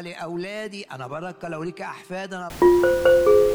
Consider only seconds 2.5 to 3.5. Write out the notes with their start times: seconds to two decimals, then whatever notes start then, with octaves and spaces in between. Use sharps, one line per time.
2.62 F4
2.83 C5
3.06 C5
3.26 G#4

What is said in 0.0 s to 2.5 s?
لأولادي أنا بركة لو ليك أحفاد أنا